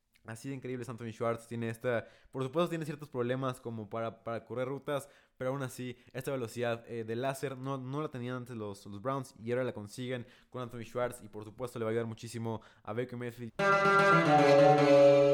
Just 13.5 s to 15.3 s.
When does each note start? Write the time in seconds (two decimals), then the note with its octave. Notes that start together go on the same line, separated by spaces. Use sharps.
13.59 G3
13.72 G3
13.85 G3
13.99 G3
14.12 E3
14.25 D3
14.38 C#3
14.58 D3
14.78 C#3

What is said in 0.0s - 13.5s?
Así de increíble Anthony Schwartz. Tiene esta. Por supuesto, tiene ciertos problemas como para, para correr rutas. Pero aún así, esta velocidad eh, de láser no, no la tenían antes los, los, Browns. Y ahora la consiguen con Anthony Schwartz. Y por supuesto, le va a ayudar muchísimo a Baker Mayfield.